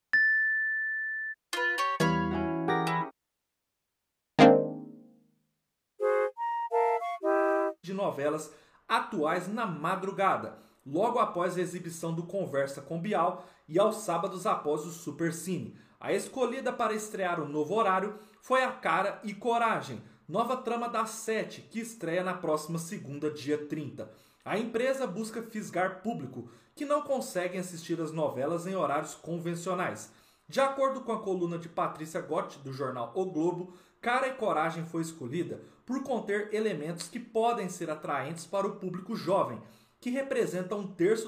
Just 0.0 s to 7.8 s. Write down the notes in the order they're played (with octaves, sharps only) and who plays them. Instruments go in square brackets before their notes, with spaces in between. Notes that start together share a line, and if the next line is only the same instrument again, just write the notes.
[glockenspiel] A6
[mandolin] F4 B4
G4 C#5
[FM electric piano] E2 G3 [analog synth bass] E3 [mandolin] C#5 F5 B5
[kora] C#4 E4 F#4
[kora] G4 G#4 A#4 [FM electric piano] F#5 D6 A#6
[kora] C#4 [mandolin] E4
[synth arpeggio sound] D#3 G#3 A#3 C4 D4
[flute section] F#4 G#4 C5
A#5
A#4 E5 F5 A5
F5 C#6
E4 G4 D#5